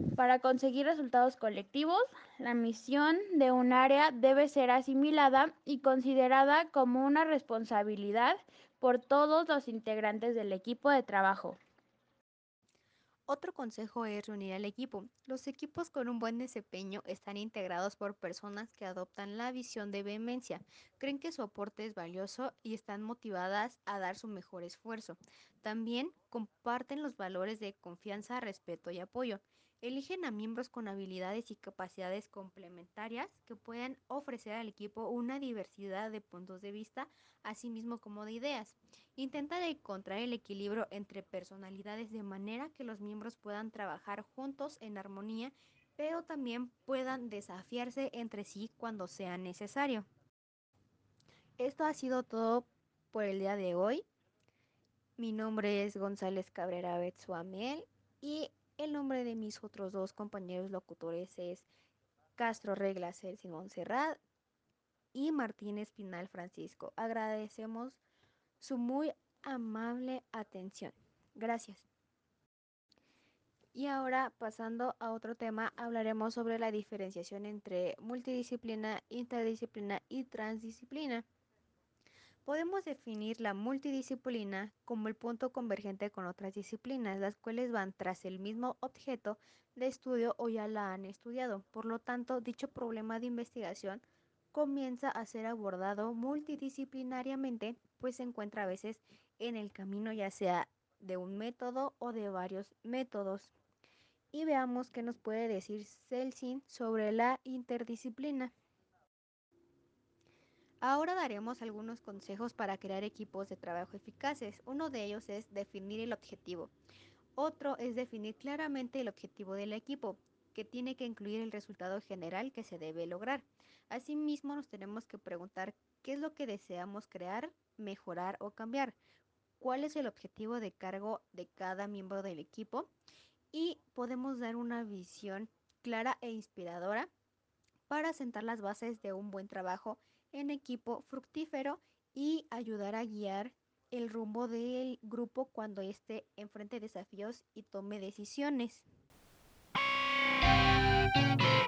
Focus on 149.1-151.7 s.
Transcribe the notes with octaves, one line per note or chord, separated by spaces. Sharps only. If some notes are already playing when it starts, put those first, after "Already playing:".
C4 C#5
G#1 G2 C3 G4 F5 G5
A#2 C#3 C#4
F#3 A4 B4 C5